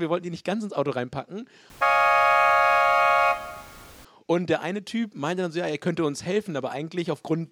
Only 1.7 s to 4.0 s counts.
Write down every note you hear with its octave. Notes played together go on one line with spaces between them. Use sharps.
C#5 D#5 F5 G#5